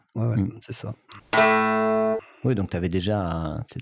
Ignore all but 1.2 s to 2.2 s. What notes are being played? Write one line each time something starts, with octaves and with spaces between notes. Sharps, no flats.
A2 A3